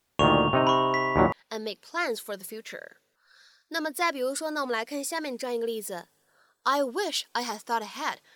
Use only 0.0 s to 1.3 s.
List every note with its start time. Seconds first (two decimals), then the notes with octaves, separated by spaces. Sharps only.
0.19 D2 A#2 D#3 C#6 F7
0.53 C3 D#4 D#5
0.67 B5 C#6
0.94 B6
1.16 D#2 A#2 F#3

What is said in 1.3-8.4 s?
and make plans for the future. 那么再比如说呢，我们来看下面这样一个例子：I wish I had thought ahead